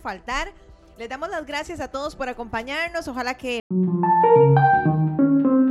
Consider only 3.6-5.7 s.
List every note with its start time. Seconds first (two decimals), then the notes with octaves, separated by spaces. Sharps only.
3.71 F#3
3.88 F3
4.03 A5
4.24 A#4
4.36 C#3
4.57 G5
4.73 D2
4.85 D#3
5.19 C#4
5.45 C4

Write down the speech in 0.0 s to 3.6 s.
faltar. Les damos las gracias a todos por acompañarnos. Ojalá que